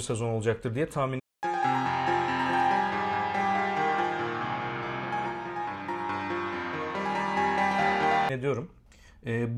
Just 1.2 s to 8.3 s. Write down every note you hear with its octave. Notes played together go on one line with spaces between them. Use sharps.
F3 G#5
G5
C3 G#5
A#5
F2
F3 G#5
F2
A#5
G#5
F3 G5
G#5
G3 G#5
G#2
G#2
G3 G5
G#2 F5
D#3 G5
G5
F3 G#5
A#2
C2
C2
C2
F3
G#5
F3 A#5
F3
G#5
G2
F3 A#5
G2
F3
F2
D#3
G3
G#5
G3 A#5
F2 G#5
G3 G5
G5
D#2 F5
D#3 G5
F5